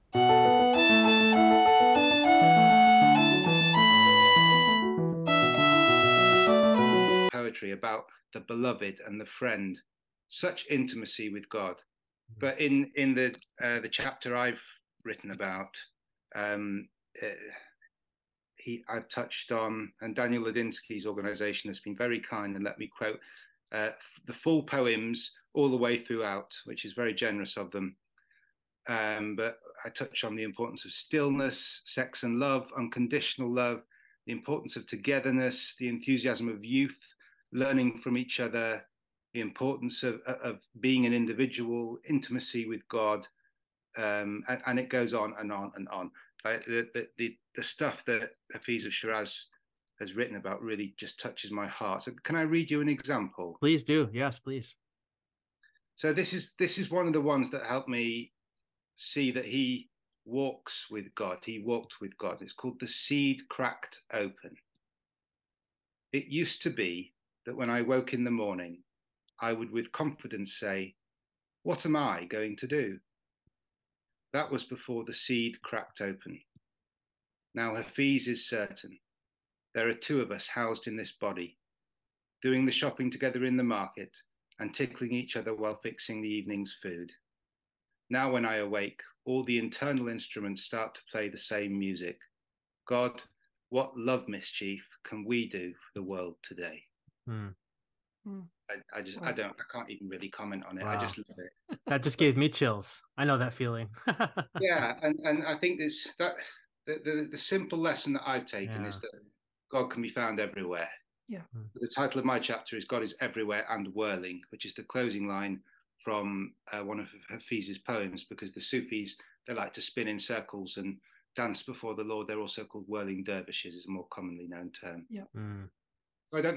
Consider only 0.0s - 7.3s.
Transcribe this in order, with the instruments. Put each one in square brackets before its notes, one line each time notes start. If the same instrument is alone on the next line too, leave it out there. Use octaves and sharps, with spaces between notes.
[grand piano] B2 [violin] F#5
[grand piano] A4
B3
B3
[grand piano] E4 [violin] A5
[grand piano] A3
[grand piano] A4 [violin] A5
[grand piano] A3
[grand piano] E4 [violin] F#5
[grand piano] A4
A4
B3
[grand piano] D4 [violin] A5
[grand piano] D4
[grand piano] E4 [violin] F#5
[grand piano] E3
A3
A3
A3
D3
[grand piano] E4 [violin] A5
[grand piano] F#3
[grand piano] E3 [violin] A5
[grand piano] E3
[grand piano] A3 [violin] B5
[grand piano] A2
B4
B4
E3
B3
A3
F#4
E3
E3
[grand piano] D4 [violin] E5
[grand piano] B2
[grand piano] D3 [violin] E5
[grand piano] E4
B2
B2
F#3
F#4
[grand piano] A3 [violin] D5
[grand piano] A3
[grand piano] B2 [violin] B4
[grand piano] F#3
F#3